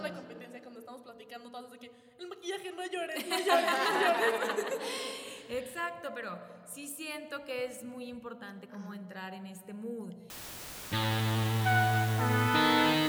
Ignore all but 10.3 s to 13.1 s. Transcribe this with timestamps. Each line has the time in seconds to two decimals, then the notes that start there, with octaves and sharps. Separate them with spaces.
10.92 A2
11.65 F#5
12.19 B3 A4
12.55 D#4 A#4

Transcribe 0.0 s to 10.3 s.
una competencia, cuando estamos platicando todas, de que el maquillaje no llores, no llores, no llores. Exacto, pero sí siento que es muy importante como entrar en este mood